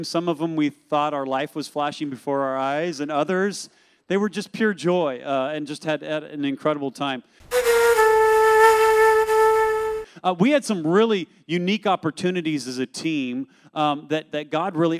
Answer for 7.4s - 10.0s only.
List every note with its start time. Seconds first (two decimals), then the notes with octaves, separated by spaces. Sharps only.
7.52 B4
7.64 A#4
7.96 A4
9.27 A4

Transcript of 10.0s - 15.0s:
Uh, we had some really unique opportunities as a team um, that, that God really